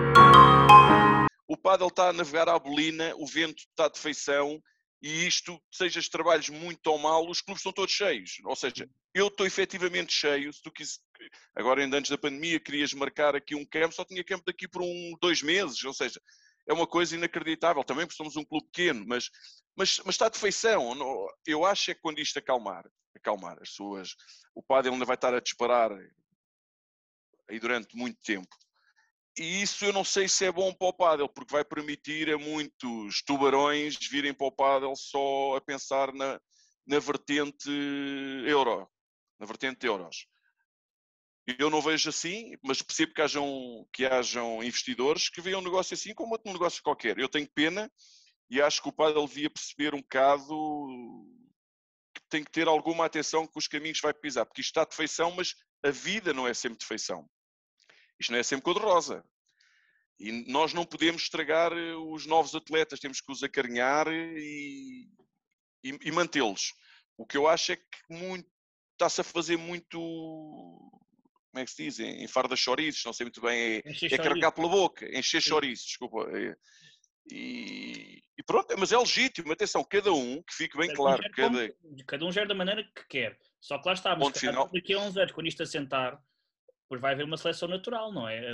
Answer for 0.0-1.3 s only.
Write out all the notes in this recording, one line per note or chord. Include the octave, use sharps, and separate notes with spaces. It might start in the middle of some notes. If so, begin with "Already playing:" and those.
Already playing: C#2 C#3 F3 A#3
C#2 C#3 F3 A#3 C#6 F6
C6 D#6
G#5 C6
C#3 G#3 D#4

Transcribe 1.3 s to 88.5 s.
o paddle está a navegar à bolina, o vento está de feição, e isto, seja os trabalhos muito ou mal, os clubes estão todos cheios. Ou seja, eu estou efetivamente cheio. Se tu quis, agora ainda antes da pandemia, querias marcar aqui um campo, só tinha campo daqui por um, dois meses. Ou seja, é uma coisa inacreditável. Também porque somos um clube pequeno, mas mas, mas está de feição. Eu acho é que quando isto acalmar, acalmar as suas, o padre ainda vai estar a disparar aí durante muito tempo. E isso eu não sei se é bom para o pádel, porque vai permitir a muitos tubarões virem para o pádel só a pensar na, na vertente euro, na vertente euros. Eu não vejo assim, mas percebo que hajam, que hajam investidores que veem um negócio assim como outro negócio qualquer. Eu tenho pena e acho que o padre devia perceber um bocado que tem que ter alguma atenção com os caminhos que vai pisar, porque isto está de feição, mas a vida não é sempre de feição. Isto não é sempre cor-de-rosa. E nós não podemos estragar eh, os novos atletas, temos que os acarinhar e, e, e mantê-los. O que eu acho é que muito, está-se a fazer muito. Como é que se diz? Em farda chorizos, não sei muito bem. É, é carregar pela boca, encher chorizos, desculpa. É, e, e, pronto, mas é legítimo, atenção, cada um, que fique bem cada claro. Um cada... cada um gera da maneira que quer. Só que lá está, mas final... daqui a uns anos, quando isto assentar, depois vai haver uma seleção natural, não é?